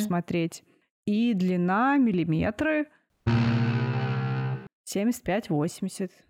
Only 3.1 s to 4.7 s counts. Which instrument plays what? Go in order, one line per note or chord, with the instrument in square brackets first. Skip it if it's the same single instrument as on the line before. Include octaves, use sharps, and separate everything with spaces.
[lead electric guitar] C2 [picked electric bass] A#2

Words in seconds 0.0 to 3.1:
смотреть. И длина миллиметры